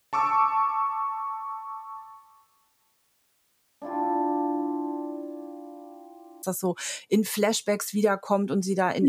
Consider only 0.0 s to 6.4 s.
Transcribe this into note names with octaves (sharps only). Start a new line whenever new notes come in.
A5 C#6 D6 E6
D4 E4 F4 G4